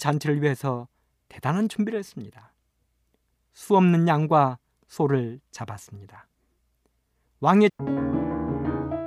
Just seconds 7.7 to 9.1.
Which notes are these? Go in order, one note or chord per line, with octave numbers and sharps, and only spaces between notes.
C#3
C#4
D#2
E3 D4
D#2
C#3
E2 D#4
E4